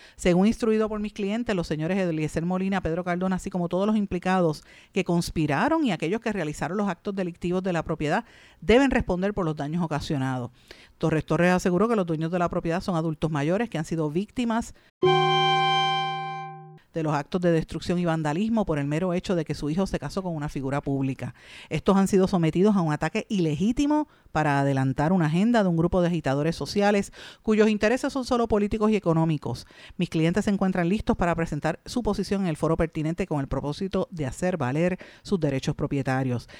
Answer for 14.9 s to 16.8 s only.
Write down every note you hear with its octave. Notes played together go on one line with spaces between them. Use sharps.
D#3 F#4 G5 C6